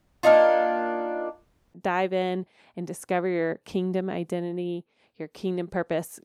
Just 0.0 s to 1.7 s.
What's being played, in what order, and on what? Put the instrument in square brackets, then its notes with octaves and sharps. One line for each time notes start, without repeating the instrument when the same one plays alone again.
[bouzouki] A#3 D4 D#4 F4